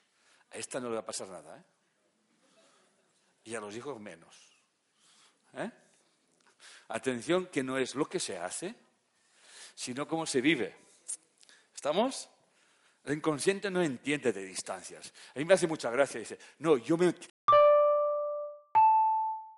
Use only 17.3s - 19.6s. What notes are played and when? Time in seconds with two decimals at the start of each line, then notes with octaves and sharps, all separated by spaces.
17.48 D5 D6
18.75 A5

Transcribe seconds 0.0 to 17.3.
a esta no le va a pasar nada. ¿eh? Y a los hijos menos. ¿eh? Atención que no es lo que se hace, sino cómo se vive. ¿Estamos? El inconsciente no entiende de distancias. A mí me hace mucha gracia. Dice, no, yo me,